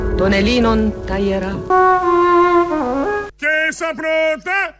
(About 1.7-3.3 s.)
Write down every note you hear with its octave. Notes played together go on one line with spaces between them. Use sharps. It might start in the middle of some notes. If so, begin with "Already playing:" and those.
Already playing: F#4
F#4
F4
D#4
B3
C#4
G#4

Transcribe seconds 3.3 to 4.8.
Και σαν πρώτα